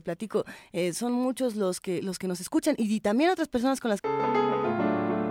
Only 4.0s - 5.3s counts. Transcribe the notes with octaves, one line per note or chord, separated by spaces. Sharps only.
C#3 A4
G#3 B3 A4
C#3 G#4
G#3 B3
A2 F4
F#3 A3 D4
A2
F#3 A3